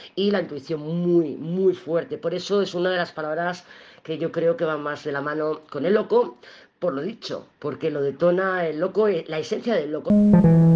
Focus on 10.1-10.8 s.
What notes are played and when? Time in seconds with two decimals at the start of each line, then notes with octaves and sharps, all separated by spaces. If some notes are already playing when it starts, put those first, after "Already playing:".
Already playing: G#3
10.33 F3
10.44 E3